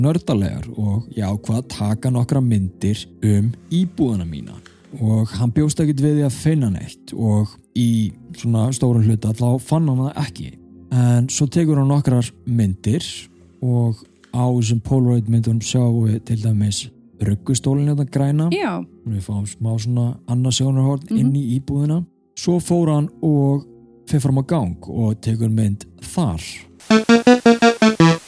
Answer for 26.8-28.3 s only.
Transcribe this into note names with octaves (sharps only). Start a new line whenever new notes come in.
A3
A#3
B3
A#3
A#3
A3
E3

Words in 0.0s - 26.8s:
nördalegar og ég ákvað að taka nokkra myndir um íbúðana mína og hann bjóst ekkert við því að finna neitt og í svona stórum hluta þá fann hann það ekki en svo tekur hann nokkrar myndir og á þessum Polaroid myndunum sjáum við til dæmis ruggustólinn þetta græna. Já, við fáum smá svona annað sjónarhorn Mhm. inn í íbúðina. Svo fór hann og fyrir fram á gang og tekur mynd þar.